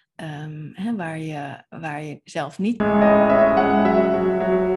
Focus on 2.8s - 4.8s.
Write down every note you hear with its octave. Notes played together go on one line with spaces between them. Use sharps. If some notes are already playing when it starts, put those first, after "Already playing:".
Already playing: A1 G#3 C#4 E5
A2 D#5
C#4 E5
G#3 F#5
F#3 E5
F#3
F#3